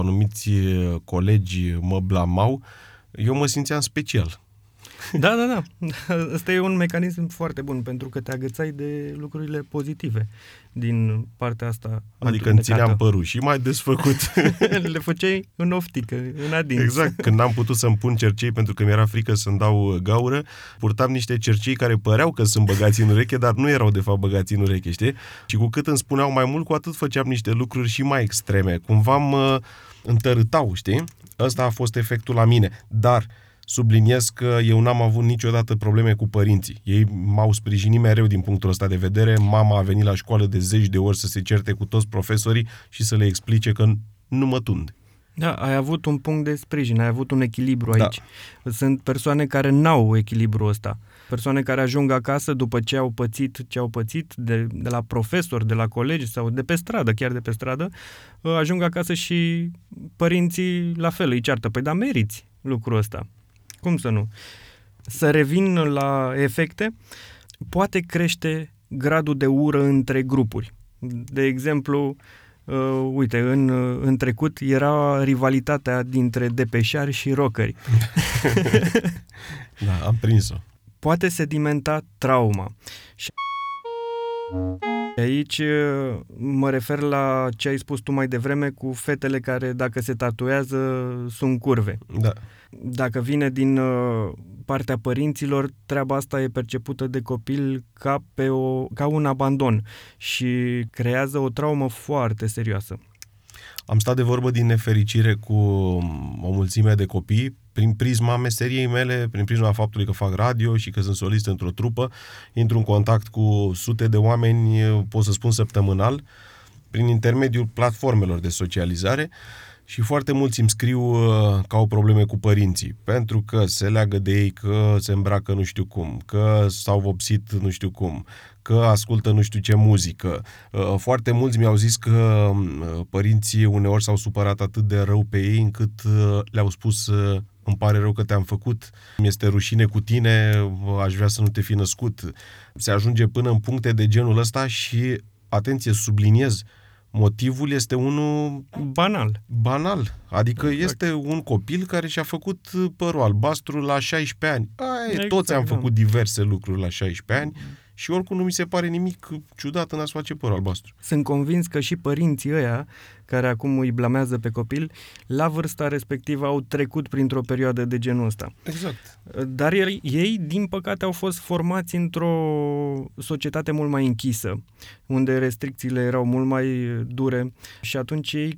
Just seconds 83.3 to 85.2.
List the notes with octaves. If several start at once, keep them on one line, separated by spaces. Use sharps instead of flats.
C#6
A#4
F#2
A#3 G#4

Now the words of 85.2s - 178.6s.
aici uh, mă refer la ce ai spus tu mai devreme cu fetele care, dacă se tatuează, sunt curve. Da. Dacă vine din uh, partea părinților, treaba asta e percepută de copil ca, pe o, ca un abandon și creează o traumă foarte serioasă. Am stat de vorbă din nefericire cu o mulțime de copii prin prisma meseriei mele, prin prisma faptului că fac radio și că sunt solist într-o trupă, intru în contact cu sute de oameni, pot să spun săptămânal, prin intermediul platformelor de socializare și foarte mulți îmi scriu uh, că au probleme cu părinții, pentru că se leagă de ei, că se îmbracă nu știu cum, că s-au vopsit nu știu cum, că ascultă nu știu ce muzică. Uh, Foarte mulți mi-au zis că uh, părinții uneori s-au supărat atât de rău pe ei încât uh, le-au spus uh, îmi pare rău că te-am făcut, mi-este rușine cu tine, uh, aș vrea să nu te fi născut. Se ajunge până în puncte de genul ăsta și, atenție, subliniez, Motivul este unul Banal. banal. Adică Exact. este un copil care și-a făcut părul albastru la 16 ani. Ai, Exact, toți am da. făcut diverse lucruri la 16 ani și oricum nu mi se pare nimic ciudat în a-ți face părul albastru. Sunt convins că și părinții ăia, care acum îi blamează pe copil, la vârsta respectivă au trecut printr-o perioadă de genul ăsta. Exact. Dar ei, ei, din păcate, au fost formați într-o societate mult mai închisă, unde restricțiile erau mult mai dure și atunci ei